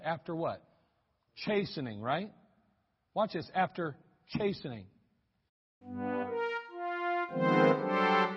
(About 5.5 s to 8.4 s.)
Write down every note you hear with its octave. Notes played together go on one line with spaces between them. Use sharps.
G2 B3
A#4
F4
D#3 F3 G#3 B3 C4 C5
F#3 G3 D4 G4 A4 C5